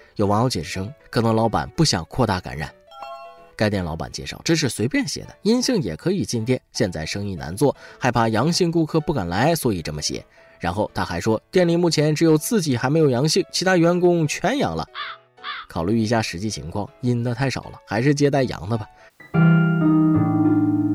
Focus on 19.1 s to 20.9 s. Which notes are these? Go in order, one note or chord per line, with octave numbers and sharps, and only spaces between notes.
B6
E3 G3 F5 D7
D#4
A2 D4
F4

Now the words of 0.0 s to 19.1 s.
有网友解释称，可能老板不想扩大感染。该店老板介绍，这是随便写的，阴性也可以进店。现在生意难做，害怕阳性顾客不敢来，所以这么写。然后他还说，店里目前只有自己还没有阳性，其他员工全阳了。考虑一下实际情况，阴的太少了，还是接待阳的吧。